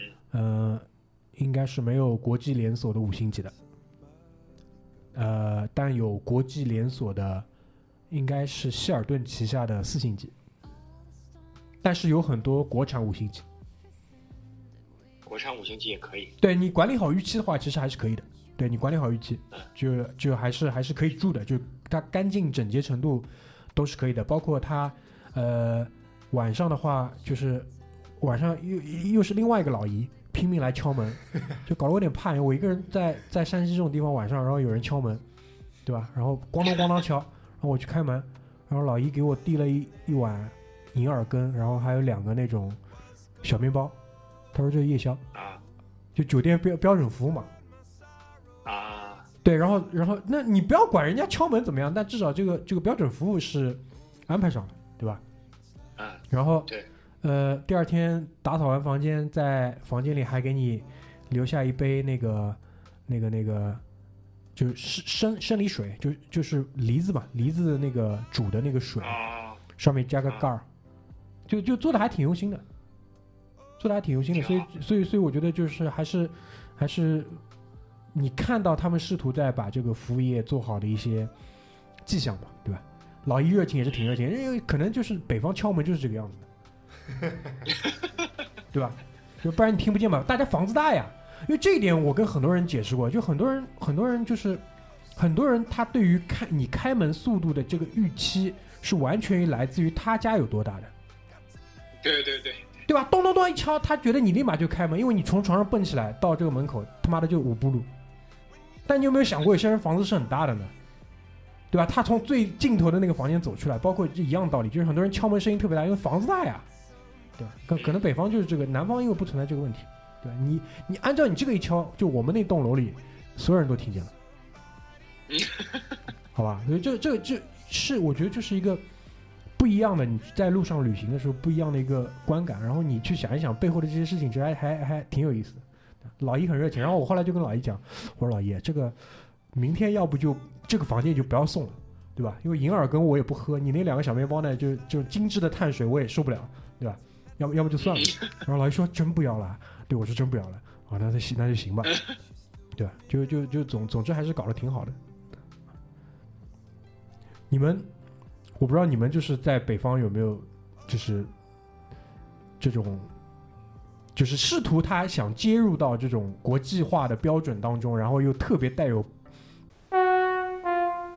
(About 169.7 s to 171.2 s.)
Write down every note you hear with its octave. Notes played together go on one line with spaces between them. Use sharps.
F#4
F4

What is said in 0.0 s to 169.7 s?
呃，应该是没有国际连锁的五星级的，呃，但有国际连锁的，应该是希尔顿旗下的四星级，但是有很多国产五星级。国产五星级也可以。对你管理好预期的话，其实还是可以的。对你管理好预期，就就还是还是可以住的，就它干净整洁程度都是可以的。包括它，呃，晚上的话，就是晚上又又是另外一个老姨拼命来敲门，就搞得我有点怕。我一个人在在山西这种地方晚上，然后有人敲门，对吧？然后咣当咣当敲，然后我去开门，然后老姨给我递了一一碗银耳羹，然后还有两个那种小面包，他说这是夜宵。啊就酒店标标准服务嘛。啊，对，然后然后那你不要管人家敲门怎么样，但至少这个这个标准服务是安排上了，对吧？嗯，然后对，呃，第二天打扫完房间，在房间里还给你留下一杯那个那个那个，就是生生理水，就就是梨子嘛，梨子的那个煮的那个水，啊，上面加个盖儿，就就做的还挺用心的，做的还挺用心的，所以所以所以我觉得就是还是还是你看到他们试图在把这个服务业做好的一些迹象吧，对吧？老一热情也是挺热情，因为可能就是北方敲门就是这个样子的，对吧？就不然你听不见嘛，大家房子大呀，因为这一点我跟很多人解释过，就很多人很多人就是很多人他对于开你开门速度的这个预期是完全于来自于他家有多大的，对对对，对吧？咚咚咚一敲，他觉得你立马就开门，因为你从床上蹦起来到这个门口，他妈的就五步路。但你有没有想过，有些人房子是很大的呢？对吧？他从最尽头的那个房间走出来，包括一样道理，就是很多人敲门声音特别大，因为房子大呀，对吧？可可能北方就是这个，南方因为不存在这个问题，对吧？你你按照你这个一敲，就我们那栋楼里所有人都听见了，好吧？所以这这这是我觉得就是一个不一样的，你在路上旅行的时候不一样的一个观感，然后你去想一想背后的这些事情，其实还还还挺有意思的。老姨很热情，然后我后来就跟老姨讲，我说老姨，这个明天要不就这个房间就不要送了，对吧？因为银耳羹我也不喝，你那两个小面包呢，就就精致的碳水我也受不了，对吧？要不要不就算了。然后老姨说真不要了，对我说真不要了，啊，那那行那就行吧，对吧？就就就总总之还是搞得挺好的。你们，我不知道你们就是在北方有没有就是这种。就是试图他想接入到这种国际化的标准当中，然后又特别带有